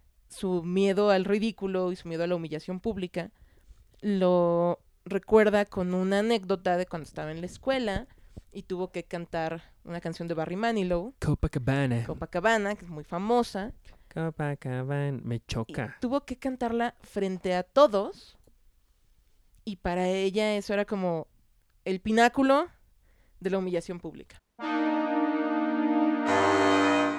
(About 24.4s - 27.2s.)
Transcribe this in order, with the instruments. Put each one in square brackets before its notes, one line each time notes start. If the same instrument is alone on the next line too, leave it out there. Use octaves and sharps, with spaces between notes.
[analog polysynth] A#3 D4 D#4
[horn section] G2 A#2 D#5